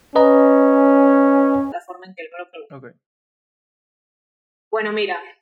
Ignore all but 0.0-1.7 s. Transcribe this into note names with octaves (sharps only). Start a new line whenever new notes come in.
C#4 B4 D#5 A#5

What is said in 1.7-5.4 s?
la forma en que él me lo preguntó. Ok. Bueno, mira,